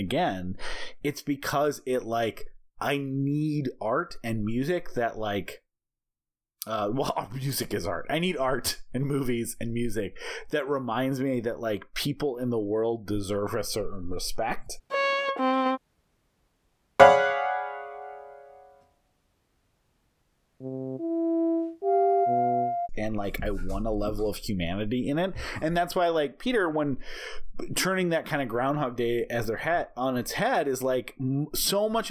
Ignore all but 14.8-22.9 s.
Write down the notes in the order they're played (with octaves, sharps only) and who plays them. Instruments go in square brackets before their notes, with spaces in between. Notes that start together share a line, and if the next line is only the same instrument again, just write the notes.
[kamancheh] C#5
C4
[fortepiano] G#4 C#5 D5 F5 F#5 B5
[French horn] C3
E4
[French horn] G4 [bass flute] F5
[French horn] B2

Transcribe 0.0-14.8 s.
again. It's because it like I need art and music that like uh, well, music is art. I need art and movies and music that reminds me that like people in the world deserve a certain respect